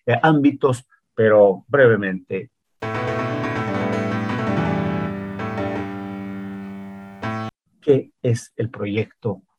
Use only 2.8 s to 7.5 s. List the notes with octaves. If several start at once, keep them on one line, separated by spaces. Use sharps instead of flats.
A2 A3
B2 B3
A2 A3
B2
D3
B2
A2 A3
G2 G3
B3
A2 A3
A2 A3
A2 A3
B2 B3
A2 A3
G2 G3
E2 E3
G2 G3
A2 A3
G2 G3
G2 G3
A2 A3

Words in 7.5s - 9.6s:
¿qué es el proyecto